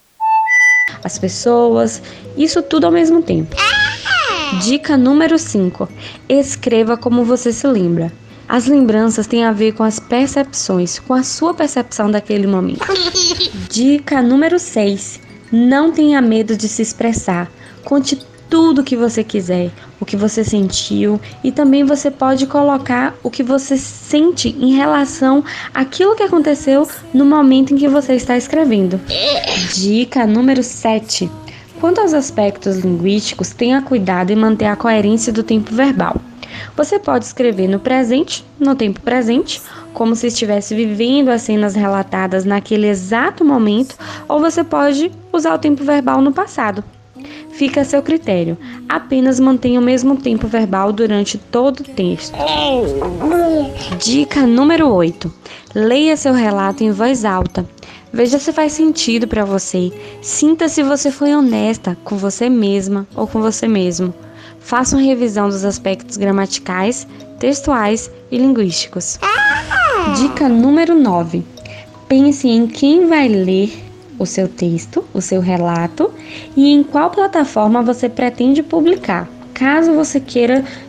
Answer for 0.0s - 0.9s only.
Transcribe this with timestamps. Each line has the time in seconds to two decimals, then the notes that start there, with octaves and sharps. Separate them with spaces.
0.20 A5
0.47 B6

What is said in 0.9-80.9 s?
as pessoas, isso tudo ao mesmo tempo. Dica número 5: escreva como você se lembra. As lembranças têm a ver com as percepções, com a sua percepção daquele momento. Dica número 6: não tenha medo de se expressar. Conte tudo o que você quiser, o que você sentiu e também você pode colocar o que você sente em relação àquilo que aconteceu no momento em que você está escrevendo. Dica número 7. Quanto aos aspectos linguísticos, tenha cuidado em manter a coerência do tempo verbal. Você pode escrever no presente, no tempo presente, como se estivesse vivendo as cenas relatadas naquele exato momento, ou você pode usar o tempo verbal no passado. Fica a seu critério. Apenas mantenha o mesmo tempo verbal durante todo o texto. Dica número 8. Leia seu relato em voz alta. Veja se faz sentido para você. Sinta se você foi honesta com você mesma ou com você mesmo. Faça uma revisão dos aspectos gramaticais, textuais e linguísticos. Dica número 9. Pense em quem vai ler o seu texto, o seu relato e em qual plataforma você pretende publicar, caso você queira